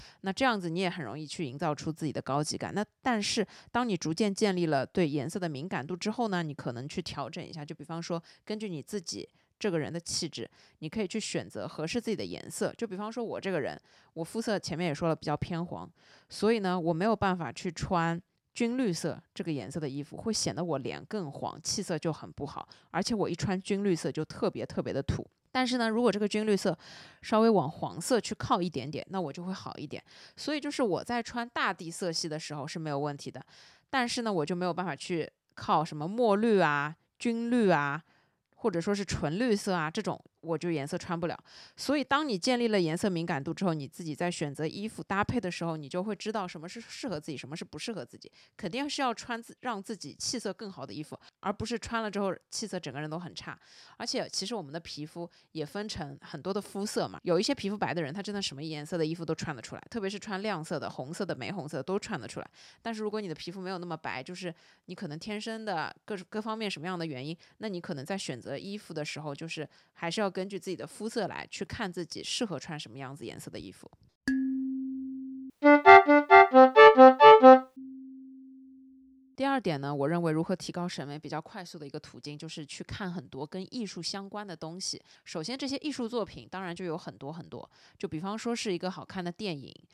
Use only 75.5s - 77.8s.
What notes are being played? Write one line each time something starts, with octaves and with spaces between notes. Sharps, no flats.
D4
G4 F5 A5
D4
G4 F5 A5
C4
A4 D5 A5
C4
A4 D5 A5
C4